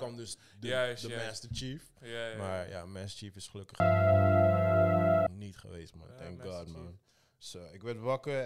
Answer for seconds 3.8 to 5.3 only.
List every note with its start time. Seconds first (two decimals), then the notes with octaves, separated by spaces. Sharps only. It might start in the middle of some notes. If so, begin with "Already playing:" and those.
Already playing: G2 F3 E5 F5
3.91 G2
4.12 G2
4.33 F3
4.53 F3
4.74 G2
4.95 F3